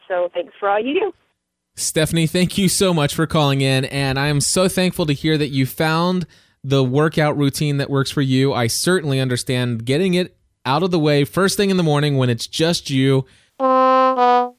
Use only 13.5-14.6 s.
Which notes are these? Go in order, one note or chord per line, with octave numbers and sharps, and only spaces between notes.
C4
B3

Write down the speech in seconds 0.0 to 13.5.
So thanks for all you do. Stephanie, thank you so much for calling in, and I am so thankful to hear that you found the workout routine that works for you. I certainly understand getting it out of the way first thing in the morning when it's just you